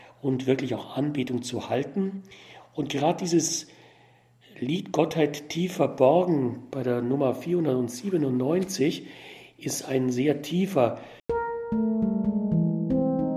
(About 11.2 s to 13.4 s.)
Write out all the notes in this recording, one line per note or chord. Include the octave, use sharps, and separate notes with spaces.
A#4
A3
G3
G#3
E3
C4
D#4